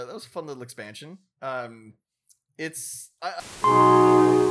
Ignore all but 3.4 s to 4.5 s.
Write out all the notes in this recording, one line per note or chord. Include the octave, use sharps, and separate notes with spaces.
B2 F#3 D#4 G#4 C6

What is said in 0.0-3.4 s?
that was a fun little expansion. Um, it's. I,